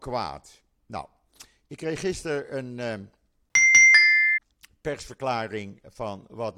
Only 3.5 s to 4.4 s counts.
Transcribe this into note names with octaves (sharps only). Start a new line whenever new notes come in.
C7
C7
A6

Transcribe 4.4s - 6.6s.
persverklaring van wat